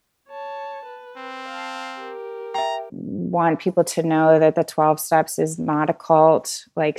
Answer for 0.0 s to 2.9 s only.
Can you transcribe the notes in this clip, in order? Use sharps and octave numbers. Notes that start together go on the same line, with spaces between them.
C#5 A5
B4
C4
F5 A5
G4 A#4
E5 G5 A#5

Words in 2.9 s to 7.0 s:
want people to know that the 12 steps is not a cult. Like